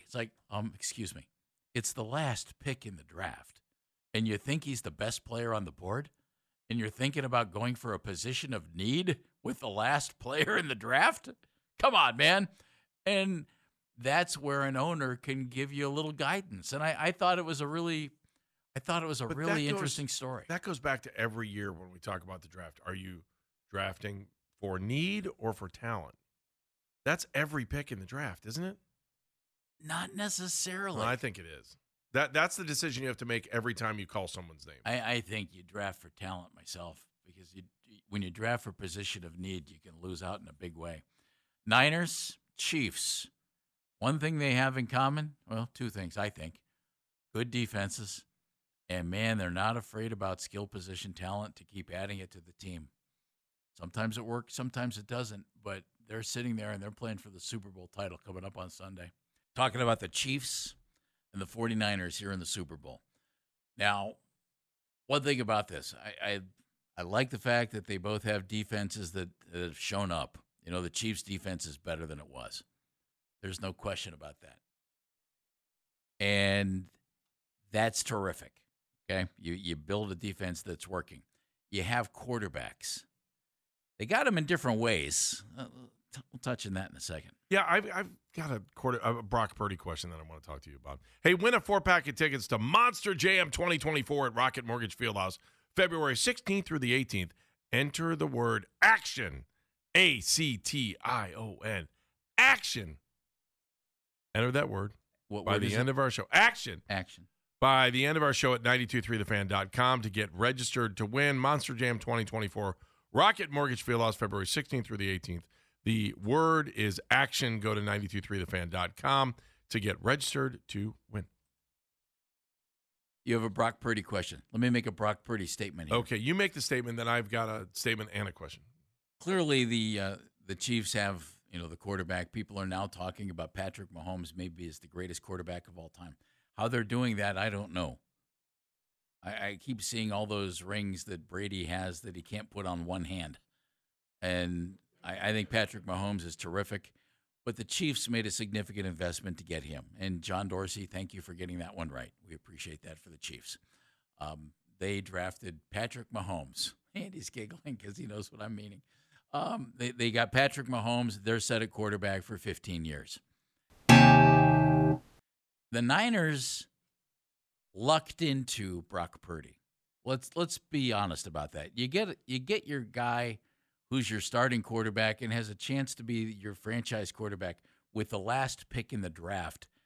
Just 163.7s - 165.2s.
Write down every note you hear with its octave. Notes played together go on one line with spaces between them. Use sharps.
D#2 C3 G4 G#5 A5